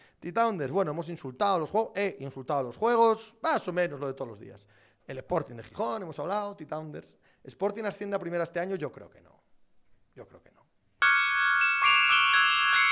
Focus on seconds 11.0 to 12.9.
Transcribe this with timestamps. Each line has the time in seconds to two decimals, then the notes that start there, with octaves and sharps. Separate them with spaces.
11.02 C#6 D6 F6 F#6 G#6 C#7
11.61 E7
11.82 C#6 D6 C7 D7 F7
12.09 D6 E6 F#6 D7 E7 G7
12.34 E6 F#6 G#6
12.73 F#6 G#6 C7 C#7